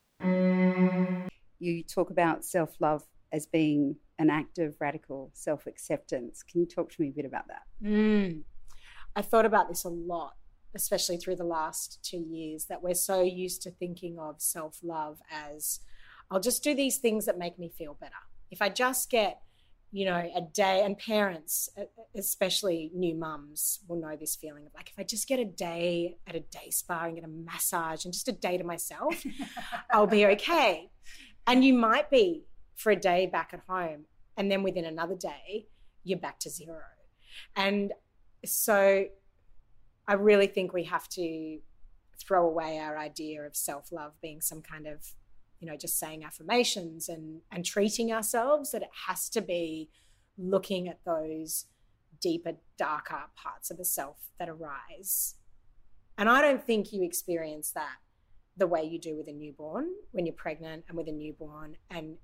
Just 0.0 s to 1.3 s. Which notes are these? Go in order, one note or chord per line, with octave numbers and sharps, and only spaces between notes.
F#3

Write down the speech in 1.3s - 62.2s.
you talk about self love as being an act of radical self acceptance. Can you talk to me a bit about that? Mm. I thought about this a lot, especially through the last two years, that we're so used to thinking of self love as I'll just do these things that make me feel better. If I just get you know, a day, and parents, especially new mums, will know this feeling of like, if I just get a day at a day spa and get a massage and just a day to myself, I'll be okay. And you might be for a day back at home, and then within another day, you're back to zero. And so I really think we have to throw away our idea of self love being some kind of you know, just saying affirmations and and treating ourselves, that it has to be looking at those deeper, darker parts of the self that arise. And I don't think you experience that the way you do with a newborn when you're pregnant and with a newborn and